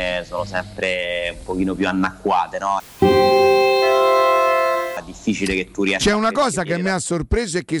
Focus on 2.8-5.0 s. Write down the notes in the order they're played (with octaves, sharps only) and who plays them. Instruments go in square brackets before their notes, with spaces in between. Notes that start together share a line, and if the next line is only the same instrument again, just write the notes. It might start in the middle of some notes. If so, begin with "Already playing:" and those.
[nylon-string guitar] G4 [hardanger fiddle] C5
[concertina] F4 E5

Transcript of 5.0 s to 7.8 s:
È difficile che tu riesca C'è a una cosa che mi ha sorpreso e che